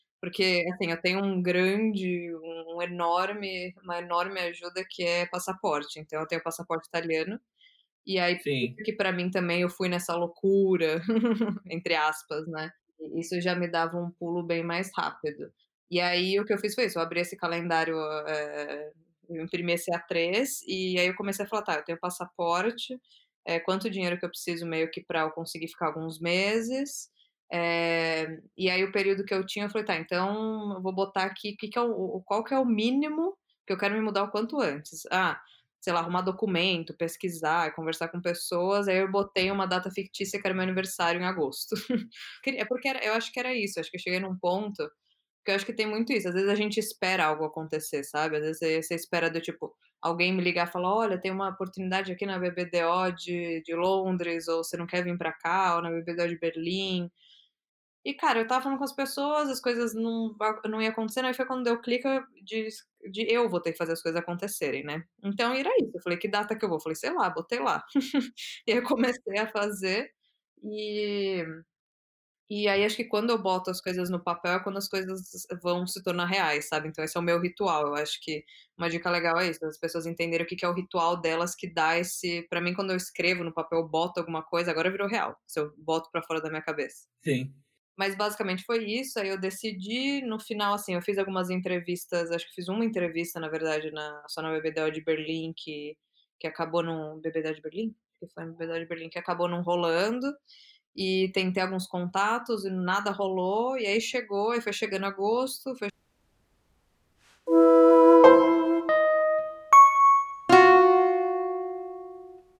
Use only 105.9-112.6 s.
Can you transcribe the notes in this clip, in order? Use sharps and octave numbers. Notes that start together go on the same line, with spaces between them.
E4 B4
C5
D#5
C#6
F4 F#4